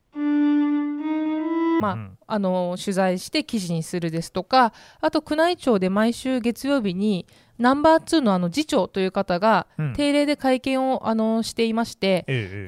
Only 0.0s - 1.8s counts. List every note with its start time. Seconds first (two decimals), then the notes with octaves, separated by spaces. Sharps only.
0.16 D4
0.99 D#4
1.42 E4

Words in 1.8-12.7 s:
まあ、あの取材して記事にするですとかあと宮内庁で毎週月曜日に ナンバー2のあの次長という方がうん。定例で会見をあのしていまして、ええ。